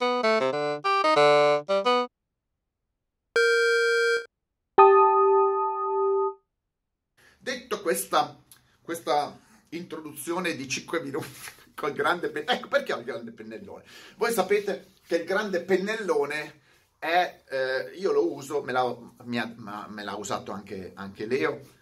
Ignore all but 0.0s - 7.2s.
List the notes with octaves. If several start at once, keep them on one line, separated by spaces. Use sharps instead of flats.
B3
A3
C3
D3
G4
D#4
D3
G3
B3
A#4 G6
G4 A5 D#6